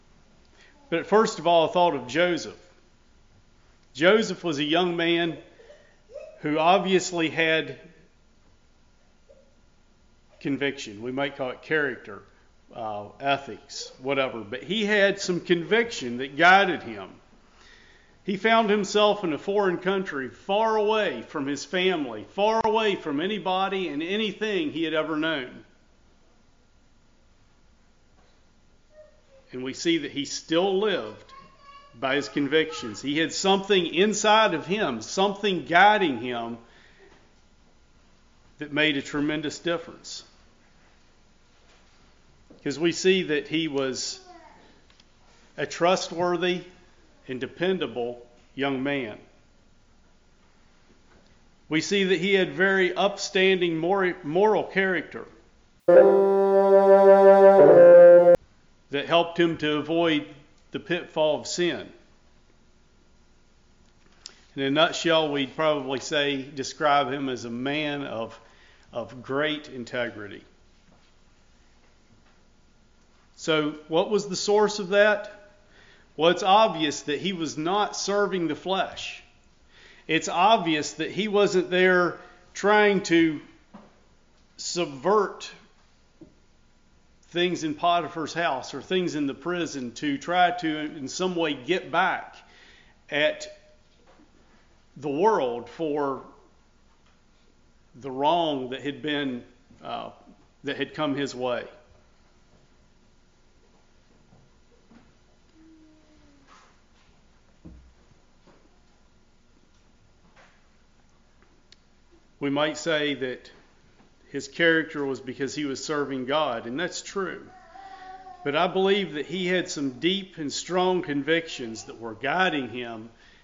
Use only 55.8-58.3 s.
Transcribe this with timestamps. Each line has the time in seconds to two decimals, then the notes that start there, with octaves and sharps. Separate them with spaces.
55.88 F3
55.95 G3
57.60 D3
57.69 F3
57.94 F3
58.18 F3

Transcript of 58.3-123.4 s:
that helped him to avoid the pitfall of sin. In a nutshell, we'd probably say, describe him as a man of, of great integrity. So, what was the source of that? Well, it's obvious that he was not serving the flesh. It's obvious that he wasn't there trying to subvert things in Potiphar's house or things in the prison to try to, in some way, get back at the world for the wrong that had been uh, that had come his way. We might say that his character was because he was serving God, and that's true. But I believe that he had some deep and strong convictions that were guiding him